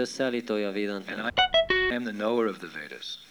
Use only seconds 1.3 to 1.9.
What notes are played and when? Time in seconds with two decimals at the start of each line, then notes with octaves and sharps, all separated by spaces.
1.39 F#5
1.54 E5
1.70 F#4